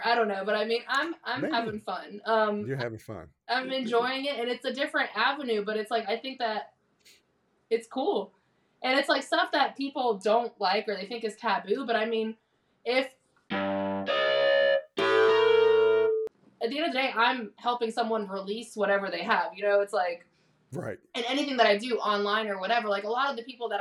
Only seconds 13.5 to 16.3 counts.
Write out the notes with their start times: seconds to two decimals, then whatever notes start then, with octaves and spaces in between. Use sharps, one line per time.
13.52 G2
14.08 C#5 D#5
14.98 A2 G4
15.28 A#4